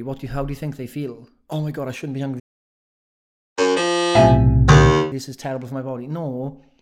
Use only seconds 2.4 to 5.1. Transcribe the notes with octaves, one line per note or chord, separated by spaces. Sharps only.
F#2
F3
B1 A2 C3 E5 G#5 A5
D#2 D3 D#6 G6